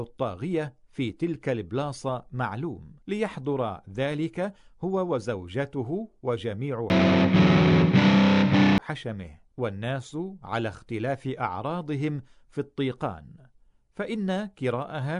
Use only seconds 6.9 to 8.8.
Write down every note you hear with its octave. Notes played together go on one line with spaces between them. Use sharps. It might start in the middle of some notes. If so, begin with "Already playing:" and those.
Already playing: F#2 F#3 C4 E4
E2 D3 F#3
C3 G3 D4
C3 G3 D4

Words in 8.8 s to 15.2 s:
حشمه. والناس على اختلاف أعراضهم في الطيقان. فإن كراءها